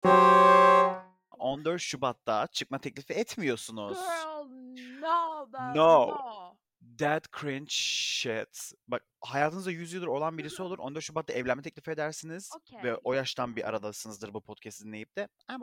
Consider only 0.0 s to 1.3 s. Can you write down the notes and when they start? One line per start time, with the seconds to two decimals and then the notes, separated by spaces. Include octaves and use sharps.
0.04 F#3 G4 C5 C#5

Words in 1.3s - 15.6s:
14 Şubat'ta çıkma teklifi etmiyorsunuz. Girl no No. no. That cringe shit. Bak hayatınızda 100 yıldır olan birisi olur. 14 Şubat'ta evlenme teklifi edersiniz. Ve Okay. o yaştan bir aradasınızdır bu podcast'i dinleyip de I'm